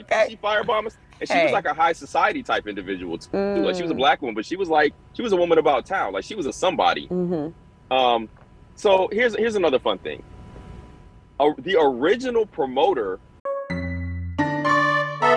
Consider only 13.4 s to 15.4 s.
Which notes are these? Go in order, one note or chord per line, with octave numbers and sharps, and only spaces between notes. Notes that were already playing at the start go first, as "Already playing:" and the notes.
C#5
F2 B6
D3 D4 A#6
D5 C6 C#6
B3 A4 E5 A#5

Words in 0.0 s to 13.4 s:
Okay. She firebomb us. And she Hey. was like a high society type individual too. Like she was a black woman, but she was like she was a woman about town. Like she was a somebody. Hmm. Um, so here's here's another fun thing. Uh, the original promoter